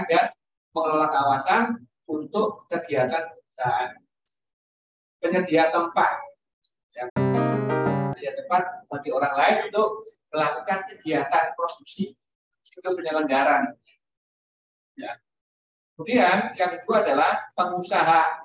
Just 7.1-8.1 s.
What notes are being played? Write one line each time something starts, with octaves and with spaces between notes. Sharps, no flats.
C3 G3
A#3 D#4
G#3
D#4 G4 A#4
C#3 G3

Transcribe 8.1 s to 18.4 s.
penyedia tempat bagi orang lain untuk melakukan kegiatan produksi itu penyelenggara. Ya. Kemudian yang kedua adalah pengusaha